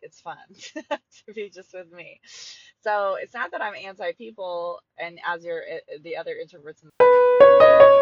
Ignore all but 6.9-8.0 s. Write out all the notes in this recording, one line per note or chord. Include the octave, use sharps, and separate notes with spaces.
B4
C#5
D#5
C#5